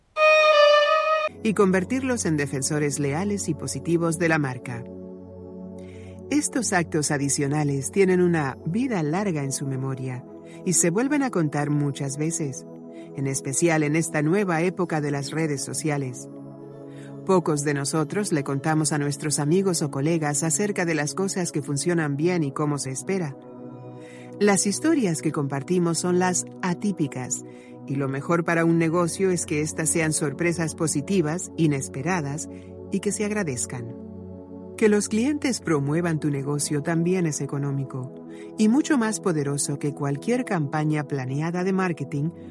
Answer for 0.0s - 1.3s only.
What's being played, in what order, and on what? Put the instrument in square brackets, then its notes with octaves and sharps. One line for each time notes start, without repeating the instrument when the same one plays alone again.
[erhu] D#5
D5
D#5